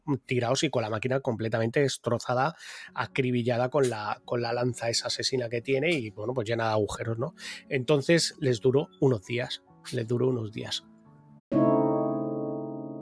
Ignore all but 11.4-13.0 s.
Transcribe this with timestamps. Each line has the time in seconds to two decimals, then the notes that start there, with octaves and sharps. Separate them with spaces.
11.52 C#3 A3 C4 D#4 E4 C#5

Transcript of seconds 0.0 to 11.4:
tirados y con la máquina completamente destrozada, acribillada con la, con la lanza esa asesina que tiene y bueno, pues llena de agujeros, ¿no? Entonces les duró unos días, les duró unos días.